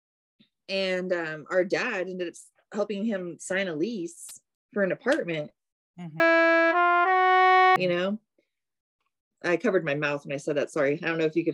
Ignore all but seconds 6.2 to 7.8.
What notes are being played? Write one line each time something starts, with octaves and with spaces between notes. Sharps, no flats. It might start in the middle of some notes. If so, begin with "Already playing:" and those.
Already playing: E4
F4
F#4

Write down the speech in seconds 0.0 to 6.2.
and um, our dad ended up helping him sign a lease for an apartment mm-hmm.